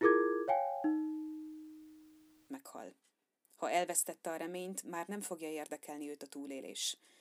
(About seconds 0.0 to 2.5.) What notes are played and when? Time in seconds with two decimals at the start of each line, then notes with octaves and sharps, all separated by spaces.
0.01 E4 F4 G#4 A#4 D6 G#6
0.48 C#5 F5 G5 G#5
0.84 D#4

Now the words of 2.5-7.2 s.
meghal. Ha elvesztette a reményt, már nem fogja érdekelni őt a túlélés.